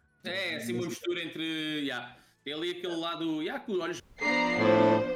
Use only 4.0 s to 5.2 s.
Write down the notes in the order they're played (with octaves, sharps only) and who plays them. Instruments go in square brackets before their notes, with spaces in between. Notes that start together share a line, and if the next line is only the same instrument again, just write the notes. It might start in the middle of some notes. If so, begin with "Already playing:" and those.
[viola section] F3 B3 D4 [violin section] A#5 C7
[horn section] A2 [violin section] C5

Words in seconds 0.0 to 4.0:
É, assim uma mistura entre. Yeah. Tem ali aquele lado. Yeah, que olhos